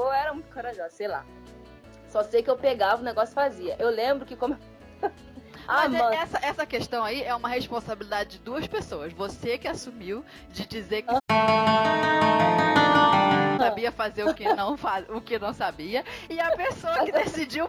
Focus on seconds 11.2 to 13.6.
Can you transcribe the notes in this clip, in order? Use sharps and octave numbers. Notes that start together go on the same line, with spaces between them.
A3
A3
A3
D#4
D#4
A3
F3
D#4
D4
D4
G3
D3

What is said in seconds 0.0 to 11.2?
Ou era muito corajosa, sei lá. Só sei que eu pegava o negócio e fazia. Eu lembro que como. Ah, Mas essa, essa questão aí é uma responsabilidade de duas pessoas. Você que assumiu de dizer que uhum.